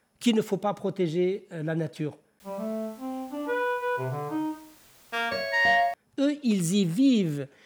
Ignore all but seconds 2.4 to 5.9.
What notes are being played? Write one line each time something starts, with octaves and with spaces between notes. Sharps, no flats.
G3
A3
C4
D4
B4
B4
C3
D3
D#4
A#3
C#5 E5
A#5
F5